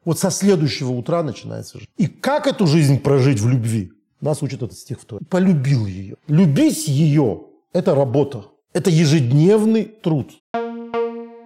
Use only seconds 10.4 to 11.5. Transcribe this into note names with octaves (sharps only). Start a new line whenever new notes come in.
A#3
A#3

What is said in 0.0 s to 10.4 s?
Вот со следующего утра начинается жизнь. И как эту жизнь прожить в любви? Нас учит этот стих в Торе. Полюбил ее. Любить ее– это работа. Это ежедневный труд.